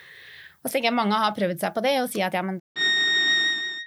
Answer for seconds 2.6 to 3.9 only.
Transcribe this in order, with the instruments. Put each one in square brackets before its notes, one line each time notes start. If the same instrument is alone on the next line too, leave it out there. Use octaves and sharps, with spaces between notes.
[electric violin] A#6